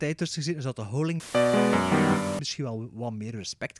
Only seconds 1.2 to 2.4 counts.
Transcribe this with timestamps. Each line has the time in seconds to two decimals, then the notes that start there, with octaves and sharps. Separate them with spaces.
1.34 B2 D5
1.53 G#3 B3
1.73 F#2
1.92 D#3 G3 B3
2.10 G2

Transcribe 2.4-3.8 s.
misschien wel wat meer respect